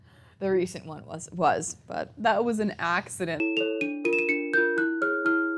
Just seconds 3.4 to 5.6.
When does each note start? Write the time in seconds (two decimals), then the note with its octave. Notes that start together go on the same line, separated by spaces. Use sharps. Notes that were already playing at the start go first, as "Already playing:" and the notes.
Already playing: E4 A4 C#5 E7
3.57 A4 C#5 F7
3.81 D4 D#7
4.05 F4 A#4 D#7
4.13 E7
4.19 D#7
4.29 D4 C#7
4.54 F4 A#4 G6
4.77 E4 F#6
5.02 G#4 C#5 F6
5.25 E4 F6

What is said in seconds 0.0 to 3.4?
The recent one was was, but That was an accident.